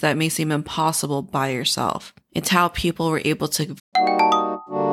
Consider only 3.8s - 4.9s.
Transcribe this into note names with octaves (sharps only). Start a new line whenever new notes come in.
G3 A#3 D#4 F#4 F#5
G5
A5
D#6
D3 G3 A#3 D4 F#4